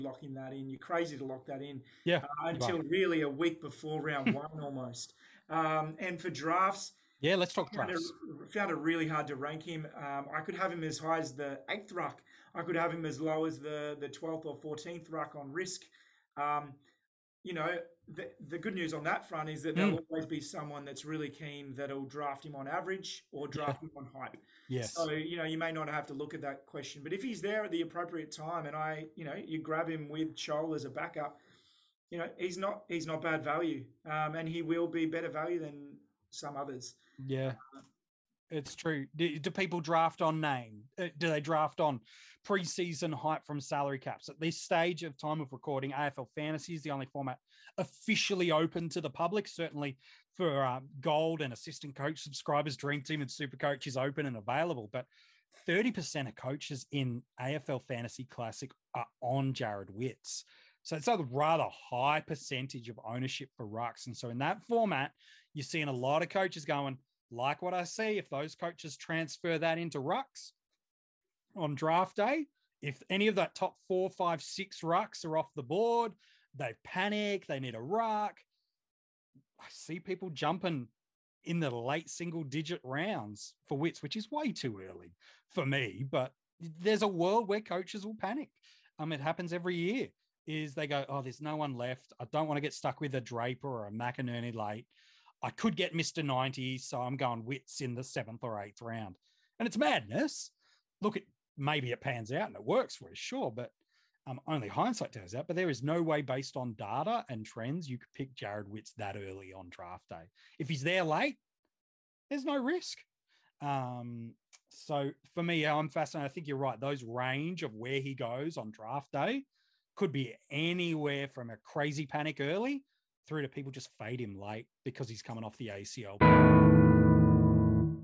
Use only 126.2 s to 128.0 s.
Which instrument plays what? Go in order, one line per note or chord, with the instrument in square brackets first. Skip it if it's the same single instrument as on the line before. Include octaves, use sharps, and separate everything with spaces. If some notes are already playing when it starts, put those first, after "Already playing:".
[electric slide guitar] E2 A2 D#3 B4